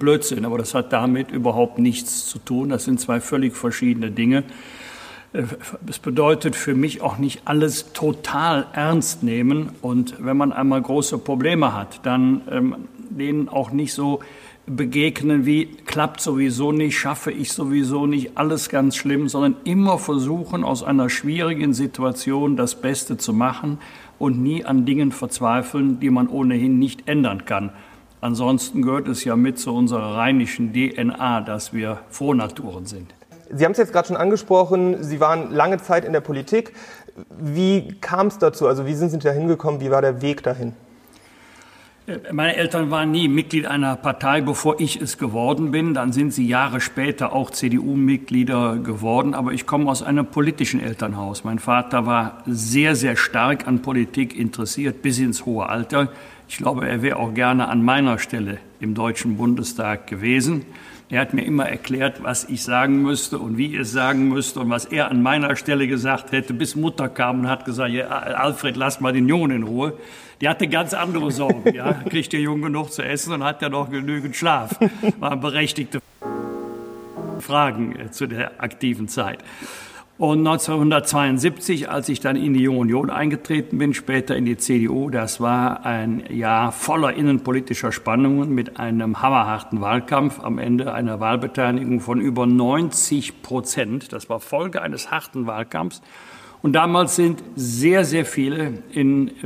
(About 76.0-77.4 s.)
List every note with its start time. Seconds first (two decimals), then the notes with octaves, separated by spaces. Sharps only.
76.22 A#2 G#3 C#4 G#4
77.15 E3 G#3 D#4 G4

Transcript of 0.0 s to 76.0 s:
Blödsinn, aber das hat damit überhaupt nichts zu tun. Das sind zwei völlig verschiedene Dinge. Äh, es bedeutet für mich auch nicht alles total ernst nehmen und wenn man einmal große Probleme hat, dann ähm, denen auch nicht so begegnen wie klappt sowieso nicht, schaffe ich sowieso nicht, alles ganz schlimm, sondern immer versuchen, aus einer schwierigen Situation das Beste zu machen und nie an Dingen verzweifeln, die man ohnehin nicht ändern kann. Ansonsten gehört es ja mit zu unserer rheinischen DNA, dass wir Frohnaturen sind. Sie haben es jetzt gerade schon angesprochen, Sie waren lange Zeit in der Politik. Wie kam es dazu? Also wie sind Sie da hingekommen? Wie war der Weg dahin? Meine Eltern waren nie Mitglied einer Partei, bevor ich es geworden bin. Dann sind sie Jahre später auch CDU-Mitglieder geworden. Aber ich komme aus einem politischen Elternhaus. Mein Vater war sehr, sehr stark an Politik interessiert bis ins hohe Alter. Ich glaube, er wäre auch gerne an meiner Stelle im Deutschen Bundestag gewesen. Er hat mir immer erklärt, was ich sagen müsste und wie ich es sagen müsste und was er an meiner Stelle gesagt hätte, bis Mutter kam und hat gesagt, ja, Alfred, lass mal den Jungen in Ruhe. Die hatte ganz andere Sorgen. Ja, kriegt der Junge genug zu essen und hat er noch genügend Schlaf? Waren berechtigte